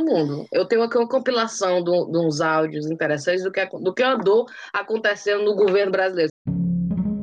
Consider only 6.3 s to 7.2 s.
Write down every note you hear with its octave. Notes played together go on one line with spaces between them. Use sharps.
C#2 C#3 F3
G#3
F#3
G#3